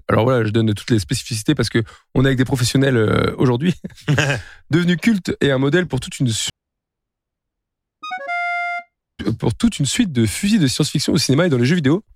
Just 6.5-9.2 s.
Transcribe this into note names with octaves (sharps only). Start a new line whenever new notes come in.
D#6
F#5
C#5
F5